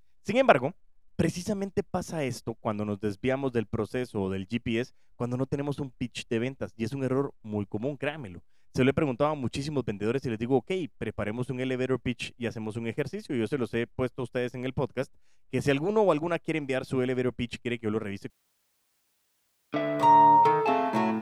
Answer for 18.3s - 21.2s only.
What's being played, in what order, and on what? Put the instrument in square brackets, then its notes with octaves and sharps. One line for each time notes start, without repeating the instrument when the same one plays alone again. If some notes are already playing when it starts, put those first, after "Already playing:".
[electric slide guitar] D3 E5
[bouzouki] A2 F#4 A#5
[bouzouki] D#3 [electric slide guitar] A4
[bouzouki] G#3 A3 [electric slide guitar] C4 F5 A5
[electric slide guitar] A2 [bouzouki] F#3 A3 F#4